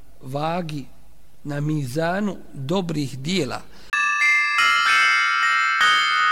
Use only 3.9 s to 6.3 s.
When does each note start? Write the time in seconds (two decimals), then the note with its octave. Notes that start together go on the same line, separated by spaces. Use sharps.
3.93 D6 G#6 A6 E7
4.20 A6 C7 D7
4.58 E6 F6 A#6 C7 D#7 F#7
4.86 E6 G6 A6 C#7 D#7 E7
5.43 A#6
5.81 D#6 F#6 G#6 A#6 C#7 G7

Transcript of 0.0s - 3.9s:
vagi na mizanu dobrih dijela